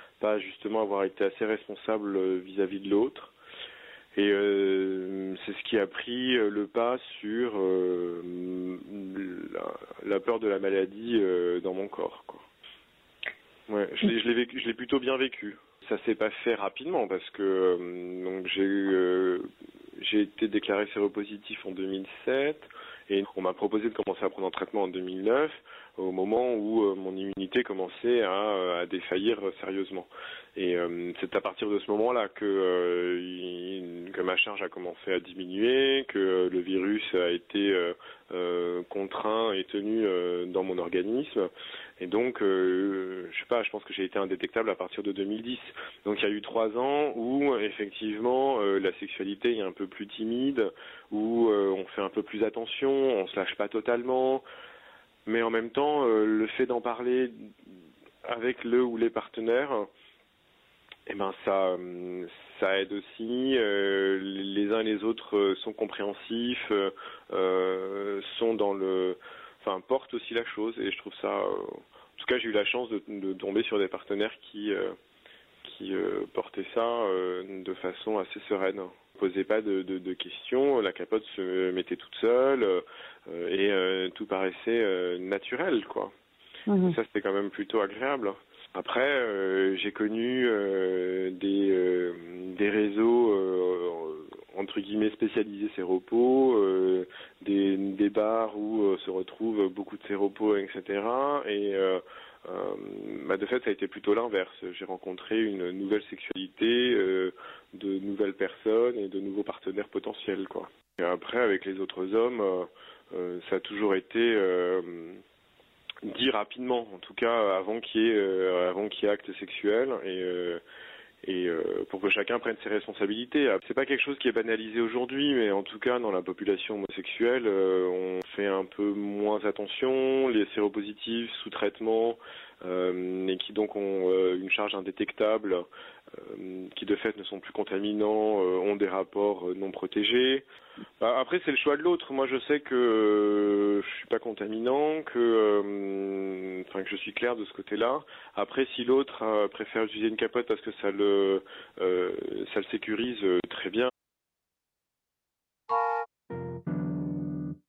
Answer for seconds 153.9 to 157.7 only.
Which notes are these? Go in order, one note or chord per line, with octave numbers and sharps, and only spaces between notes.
A#4 F5 G#5 A5 B5 C#6
C2 F2 F4 A#4
E2 D3 E3 F#3 B3 D4